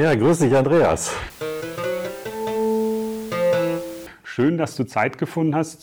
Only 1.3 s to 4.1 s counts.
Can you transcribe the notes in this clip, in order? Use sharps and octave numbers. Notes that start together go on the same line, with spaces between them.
D#3
E3
F3
F#3
G3
A3
A3
F3
E3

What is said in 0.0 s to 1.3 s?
Ja, grüße dich, Andreas.